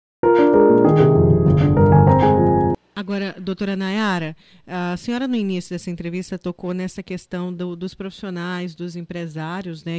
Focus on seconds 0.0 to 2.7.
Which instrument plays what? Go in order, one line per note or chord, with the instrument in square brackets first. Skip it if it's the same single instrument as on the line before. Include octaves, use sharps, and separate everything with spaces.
[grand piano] F4 A#4
D4
G#3 A#4
A#2
D#3 G#4
C3 G#4
F2
F1
G1
D3
G2 A#4
G1 G#5
C4 A#5
G#3 G#5
F3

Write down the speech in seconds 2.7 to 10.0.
Agora, doutora Nayara, a senhora no início dessa entrevista tocou nessa questão do, dos profissionais, dos empresários, né,